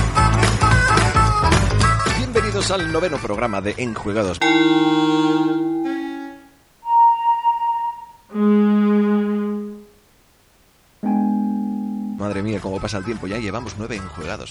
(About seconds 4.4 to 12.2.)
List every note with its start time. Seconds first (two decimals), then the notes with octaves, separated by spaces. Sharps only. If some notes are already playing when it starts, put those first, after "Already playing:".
4.41 D#3 E4 G5 G#5
5.85 C#4
6.84 A#5
8.35 G#3
11.03 G#3 B3 D4 G5 G#5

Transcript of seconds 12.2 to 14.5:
Madre mía, cómo pasa el tiempo. Ya llevamos nueve enjuegados.